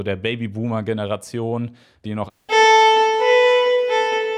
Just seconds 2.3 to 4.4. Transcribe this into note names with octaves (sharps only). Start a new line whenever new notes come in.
A4
B4
A4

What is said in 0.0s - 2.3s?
der Babyboomer-Generation, die noch